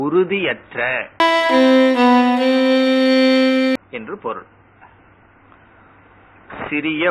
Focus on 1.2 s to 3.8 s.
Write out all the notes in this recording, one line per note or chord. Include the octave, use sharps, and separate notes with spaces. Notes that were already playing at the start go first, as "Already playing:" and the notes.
Already playing: E4
C4
B3
C4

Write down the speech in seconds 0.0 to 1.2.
உறுதியற்ற